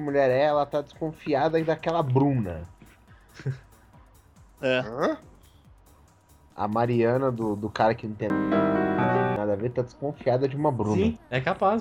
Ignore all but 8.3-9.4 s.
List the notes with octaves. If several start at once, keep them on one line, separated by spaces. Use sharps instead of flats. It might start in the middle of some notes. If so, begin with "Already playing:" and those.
Already playing: G#2 D#3 G3 C4
G#2 D#3 G3 E4
F#4
B2 F#3
F#4
G4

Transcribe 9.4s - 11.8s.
nada a ver tá desconfiada de uma Bruna. Sim, é capaz